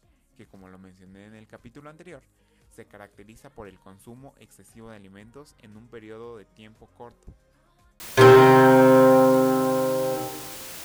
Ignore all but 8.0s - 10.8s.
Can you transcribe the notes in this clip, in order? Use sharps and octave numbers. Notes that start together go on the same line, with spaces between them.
C3 D#3 C4